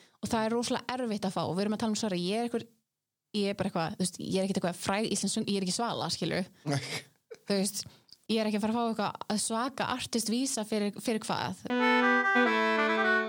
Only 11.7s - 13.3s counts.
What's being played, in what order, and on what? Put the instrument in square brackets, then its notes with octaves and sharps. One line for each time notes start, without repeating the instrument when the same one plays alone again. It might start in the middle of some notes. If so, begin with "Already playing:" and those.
Already playing: [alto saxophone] B3
[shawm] A4
G4
G4
[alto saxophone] B3
[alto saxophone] A3 [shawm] E4
[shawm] D4
E4
G4
F#4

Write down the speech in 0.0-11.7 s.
Og það er rosalega erfitt að fá. Og við erum að tala um svara ég er eitthvað ég er bara eitthvað, þú veist, ég er ekki eitthvað fræg íslensung, ég er ekki svala, skilur þú veist, ég er ekki að fara að fá eitthvað að svaka artistvísa fyrir, fyrir hvað?